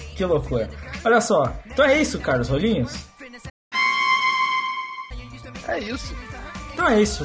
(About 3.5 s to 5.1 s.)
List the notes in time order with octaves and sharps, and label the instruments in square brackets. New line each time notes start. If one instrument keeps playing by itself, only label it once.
[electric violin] C6 C#6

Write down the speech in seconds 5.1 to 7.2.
É isso. Então é isso.